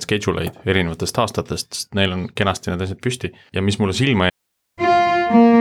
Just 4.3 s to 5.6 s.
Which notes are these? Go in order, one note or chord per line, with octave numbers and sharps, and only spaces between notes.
F4
A#3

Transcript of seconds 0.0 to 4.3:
schedule eid erinevatest aastatest, sest neil on kenasti need asjad püsti. Ja mis mulle silma